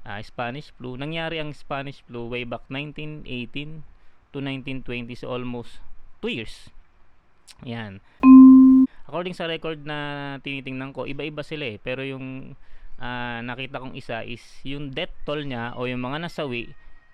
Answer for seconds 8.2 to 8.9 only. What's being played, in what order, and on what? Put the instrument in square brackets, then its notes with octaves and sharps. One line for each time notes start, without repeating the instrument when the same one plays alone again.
[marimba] C4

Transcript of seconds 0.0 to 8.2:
uh, Spanish flu. Nangyari ang Spanish flu way back 1918 to 1920, so almost 2 years. Yan.